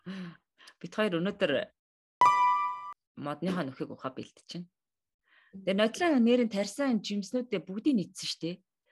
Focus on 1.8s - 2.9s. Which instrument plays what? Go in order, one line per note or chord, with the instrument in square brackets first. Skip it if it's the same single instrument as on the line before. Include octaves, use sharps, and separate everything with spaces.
[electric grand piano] B5 D6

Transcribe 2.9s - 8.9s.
модныхаа нөхийг ухаа бэлдэж байна. Тэгээ нодлын нэрийн тарьсан жимснүүдээ бүгдийг нийцсэн шүү дээ.